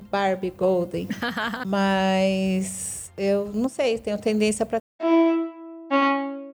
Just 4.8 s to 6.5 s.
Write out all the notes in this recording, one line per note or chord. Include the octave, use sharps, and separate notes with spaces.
E4
C#4